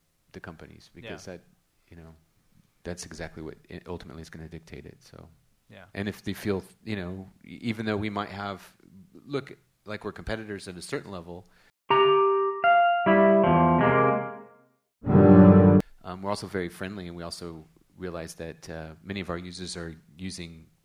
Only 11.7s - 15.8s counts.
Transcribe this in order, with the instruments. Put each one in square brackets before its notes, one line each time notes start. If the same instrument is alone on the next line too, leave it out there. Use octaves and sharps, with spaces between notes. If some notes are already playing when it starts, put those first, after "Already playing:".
[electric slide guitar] G4 A#5
F5
G3 E4
E2 F3
C3 G#3 A#3
[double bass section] G2 A#2 D3 D#3 F#3 G3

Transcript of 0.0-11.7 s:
the companies because Yeah. that you know that's exactly what ultimately is going to dictate it. So yeah. And if they feel, you know, even though we might have, look like we're competitors at a certain level,